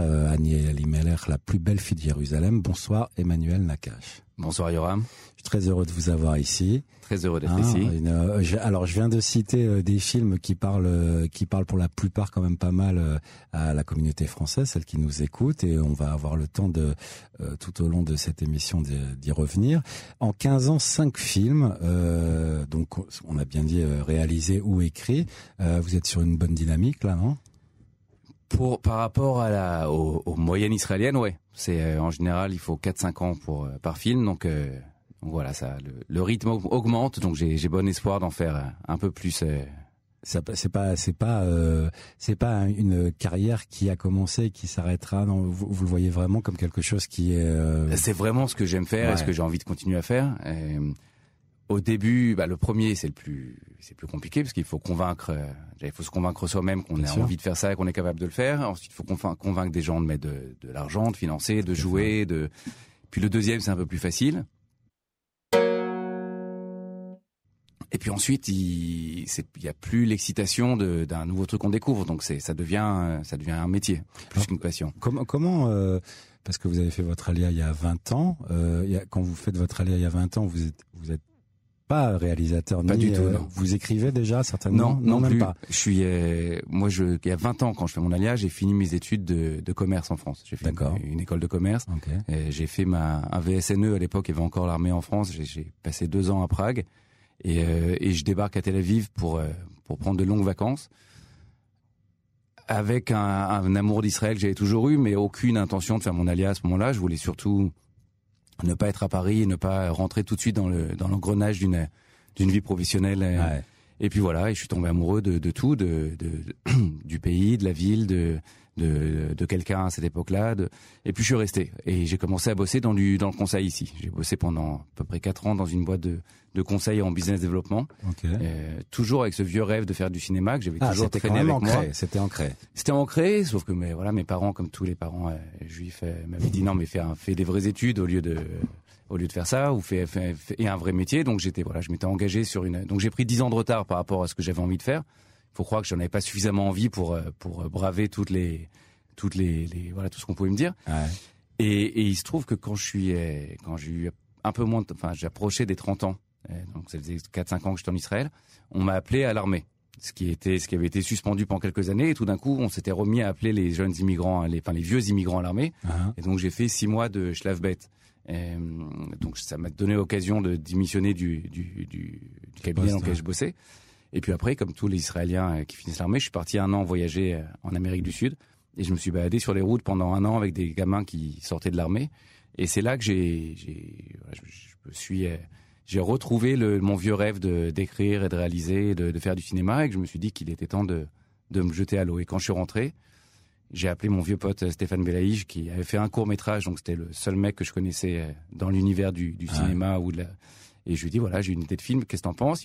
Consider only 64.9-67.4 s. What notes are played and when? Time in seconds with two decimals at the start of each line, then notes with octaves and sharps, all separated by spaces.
65.53 F#3 A#3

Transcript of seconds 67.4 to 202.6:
Et puis ensuite, il n'y a plus l'excitation d'un nouveau truc qu'on découvre, donc c'est ça devient ça devient un métier plus qu'une passion. Comment comment euh, parce que vous avez fait votre alia il y a 20 ans, euh, il y a, quand vous faites votre alia il y a 20 ans, vous êtes vous êtes pas réalisateur pas ni, du tout. Euh, non. Vous écrivez déjà certainement? Non, non, même plus. pas. Je suis euh, moi je il y a 20 ans quand je fais mon alia, j'ai fini mes études de, de commerce en France. J'ai fait une, une, école de commerce. Okay. J'ai fait ma un VSNE à l'époque, il y avait encore l'armée en France. J'ai passé deux ans à Prague. Et, euh, et, je débarque à Tel Aviv pour euh, pour prendre de longues vacances avec un, un amour d'Israël que j'avais toujours eu, mais aucune intention de faire mon allié à ce moment-là. Je voulais surtout ne pas être à Paris et ne pas rentrer tout de suite dans le dans l'engrenage d'une d'une vie professionnelle. Ouais. Et puis voilà, et je suis tombé amoureux de, de tout, de, de, du pays, de la ville, de de, de quelqu'un à cette époque-là. De... Et puis je suis resté et j'ai commencé à bosser dans du dans le conseil ici. J'ai bossé pendant à peu près quatre ans dans une boîte de de conseil en business développement. Okay. Euh, toujours avec ce vieux rêve de faire du cinéma que j'avais ah, toujours traîné avec ancré, moi. C'était ancré. C'était ancré, sauf que mais voilà mes parents, comme tous les parents euh, juifs, euh, m'avaient dit non mais fais un, fais des vraies études au lieu de au lieu de faire ça ou fait, fait, fait un vrai métier. Donc j'étais voilà, je m'étais engagé sur une. Donc j'ai pris dix ans de retard par rapport à ce que j'avais envie de faire. Faut croire que j'en avais pas suffisamment envie pour pour braver toutes les toutes les, les voilà tout ce qu'on pouvait me dire. Ouais. Et, et, il se trouve que quand je suis quand j'ai eu un peu moins, de, enfin j'ai approché des 30 ans, donc ça faisait 4-5 ans que j'étais en Israël, on m'a appelé à l'armée ce qui était ce qui avait été suspendu pendant quelques années et tout d'un coup on s'était remis à appeler les jeunes immigrants les enfin les vieux immigrants à l'armée uh -huh. et donc j'ai fait six mois de schlavbet et, donc ça m'a donné l'occasion de démissionner du du, du, du cabinet dans lequel je bossais et puis après comme tous les Israéliens qui finissent l'armée je suis parti un an voyager en Amérique du Sud. Et je me suis baladé sur les routes pendant un an avec des gamins qui sortaient de l'armée. Et c'est là que j'ai j'ai je, me suis j'ai retrouvé le, mon vieux rêve de d'écrire et de réaliser, de, de, faire du cinéma, et que je me suis dit qu'il était temps de, de me jeter à l'eau. Et quand je suis rentré, j'ai appelé mon vieux pote Stéphane Belaïge, qui avait fait un court métrage, donc c'était le seul mec que je connaissais dans l'univers du, du cinéma ou de la... Et je lui dit voilà, j'ai une idée de film, qu'est-ce que t'en penses?